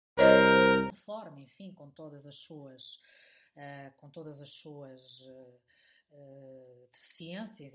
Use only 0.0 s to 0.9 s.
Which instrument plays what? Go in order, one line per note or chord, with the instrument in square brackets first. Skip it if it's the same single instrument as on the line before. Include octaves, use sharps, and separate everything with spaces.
[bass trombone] C2 [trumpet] A#4 [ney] C5 [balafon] C#5 D#5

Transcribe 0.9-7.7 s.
forma, enfim, com todas as suas, uh, com todas as suas uh, uh, deficiências,